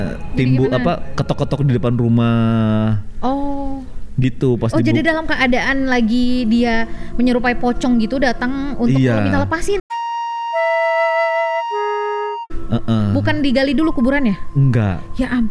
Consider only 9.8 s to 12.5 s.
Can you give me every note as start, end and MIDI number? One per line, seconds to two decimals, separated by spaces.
9.90 12.43 82
10.53 11.59 76
11.71 12.34 68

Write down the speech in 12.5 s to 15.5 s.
Heeh. Bukan digali dulu kuburannya. enggak. Ya ampun.